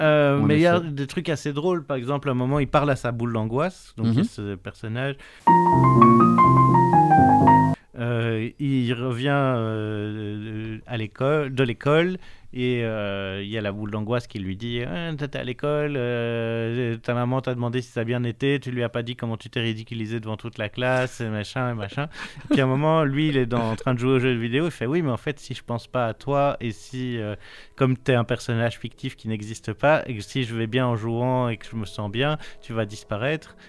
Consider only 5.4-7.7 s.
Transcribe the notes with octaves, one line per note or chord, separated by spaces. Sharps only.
F3 A#5
A#5
C2
C6
A#2
C#6
F3 D#6
C6
C2
C6
F3
A#5
D#3 G#5
G5
G#1
G#5
G#1
A#5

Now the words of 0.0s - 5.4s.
euh, En mais il y a des trucs assez drôles. Par exemple, à un moment, il parle à sa boule d'angoisse. Donc, il y a Mhm. ce personnage.